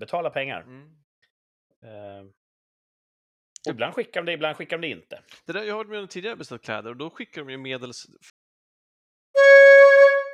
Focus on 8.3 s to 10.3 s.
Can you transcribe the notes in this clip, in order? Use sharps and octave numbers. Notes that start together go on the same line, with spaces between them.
C#5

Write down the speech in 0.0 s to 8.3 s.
betala pengar. Mm. Eh, ibland skickar de det, ibland skickar de det inte. Det där, jag har med tidigare beställt kläder och då skickar de ju medels...